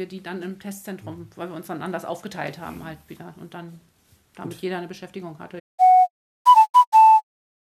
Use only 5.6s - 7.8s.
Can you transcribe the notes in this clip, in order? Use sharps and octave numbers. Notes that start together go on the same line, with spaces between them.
F#5
B5
A5
B5
A5